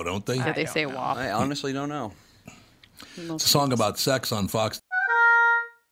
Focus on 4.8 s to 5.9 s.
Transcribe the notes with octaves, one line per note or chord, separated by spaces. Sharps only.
F#5
G5
A#4